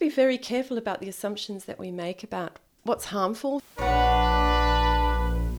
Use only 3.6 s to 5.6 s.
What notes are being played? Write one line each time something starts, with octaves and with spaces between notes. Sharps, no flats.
A#1 D4 B4 C#5 F#5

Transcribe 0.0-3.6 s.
be very careful about the assumptions that we make about what's harmful